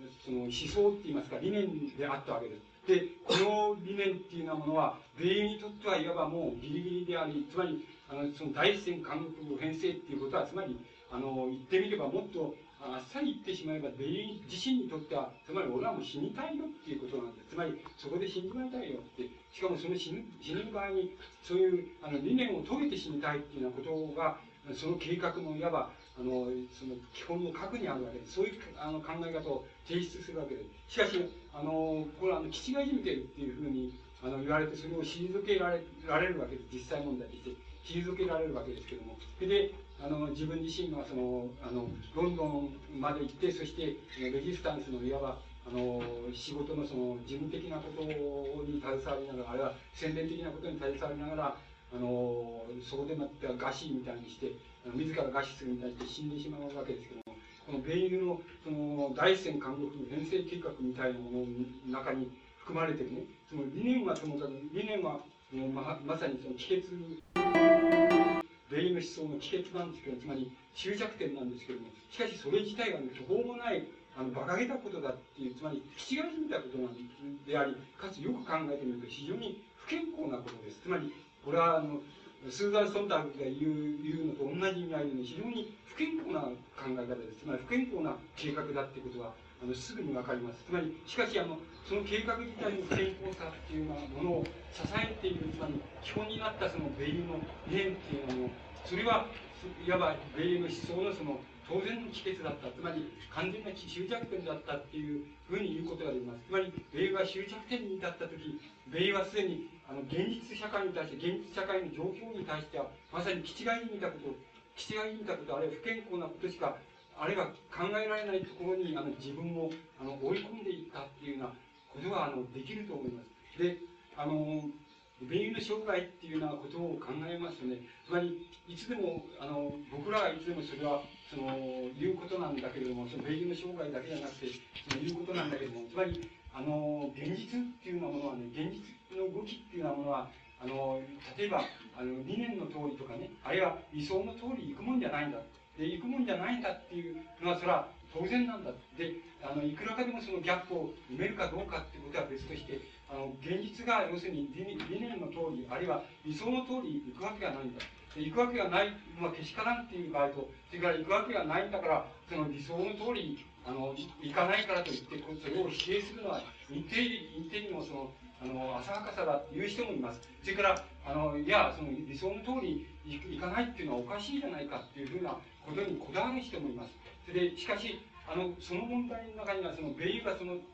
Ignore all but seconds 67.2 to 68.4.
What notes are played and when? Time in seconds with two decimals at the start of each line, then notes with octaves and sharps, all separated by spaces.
67.36 G4
67.54 E4
67.92 E4
68.10 G4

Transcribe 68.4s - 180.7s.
米軍の思想の帰結なんですけど、つまり終着点なんですけども、しかしそれ自体がね、途方もない、あの、馬鹿げたことだっていう、つまり、気違いじみたことなんであり、かつよく考えてみると非常に不健康なことです。つまり、これは、あの、スーザン・ソンタグが言う言うのと同じ意味合いで、非常に不健康な考え方です。つまり不健康な計画だっていうことは、あの、すぐにわかります。つまり、しかし、あの、その計画自体の健康さっていうようなものを支えている、つまり、基本になったその米軍の理念っていうのを、それは、いわば米軍の思想のその、当然の帰結だった。つまり、完全な終着点だったっていうふうに言うことができます。つまり、米が終着点に至ったとき、米はすでに、あの、現実社会に対して、現実社会の状況に対しては、まさに気違いに見たこと、気違いに見たこと、あるいは不健康なことしか、あるいは考えられないところに、あの、自分を、あの、追い込んでいったっていうようなことが、あの、できると思います。で、あの、米軍の生涯っていうようなことを考えますとね、つまり、いつでも、あの、僕らはいつでもそれは、その、言うことなんだけれども、その米軍の生涯だけじゃなくて、その言うことなんだけれども、つまり、あの、現実っていうようなものはね、現実の動きっていうようなものは、あの、例えば、あの、理念の通りとかね、あるいは理想の通り行くもんじゃないんだ。で、行くもんじゃないんだっていうのは、それは当然なんだ。で、あの、いくらかでもそのギャップを埋めるかどうかっていうことは別として、あの、現実が要するに理念の通り、あるいは理想の通り行くわけがないんだ。で行くわけがないのはけしからんっていう場合と、それから行くわけがないんだから、その理想の通り、あの、行かないからといって、それを否定するのは、一定、一定にもその、あの、浅はかさだっていう人もいます。それから、あの、いや、その理想の通り行かないっていうのはおかしいじゃないかっていうふうなことにこだわる人もいます。それで、しかし、あの、その問題の中には、その、米ユがその、